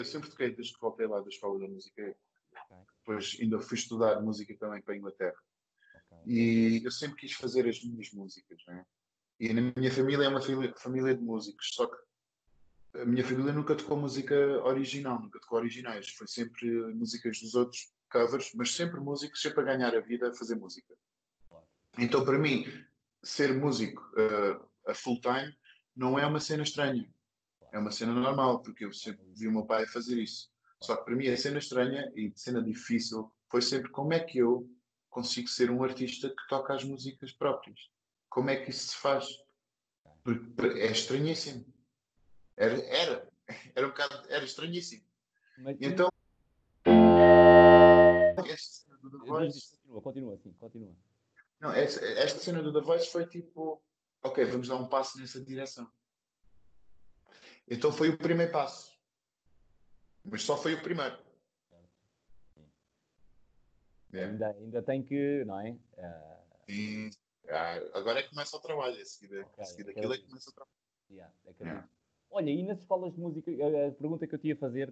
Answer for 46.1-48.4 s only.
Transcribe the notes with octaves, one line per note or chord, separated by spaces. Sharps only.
F2 A3
D#5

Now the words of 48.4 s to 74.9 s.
mas... esta cena do The Voice. Continua, continua, sim, continua. Não, esta, esta cena do The Voice foi tipo, ok, vamos dar um passo nessa direção. Então foi o primeiro passo. Mas só foi o primeiro. É. Ainda, ainda tem que, não é? Uh... Sim. Ah, agora é que começa o trabalho, a seguir, okay, a seguir aquilo é que começa o trabalho. Yeah, yeah. Olha, e nas escolas de música, a pergunta que eu tinha a fazer,